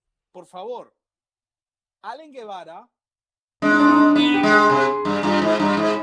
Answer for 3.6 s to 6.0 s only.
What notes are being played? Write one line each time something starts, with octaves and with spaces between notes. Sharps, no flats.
G#3 D4
D#4
D4
D#4
D4
B3 D#4
G4
G#3
G#4
C3 G#4
G2
G2 F4
G#2
G2
G#2